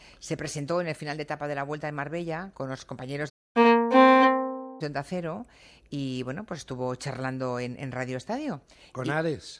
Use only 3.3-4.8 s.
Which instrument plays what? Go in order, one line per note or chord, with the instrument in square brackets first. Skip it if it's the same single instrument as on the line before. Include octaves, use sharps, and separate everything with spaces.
[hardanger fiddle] A#3
C4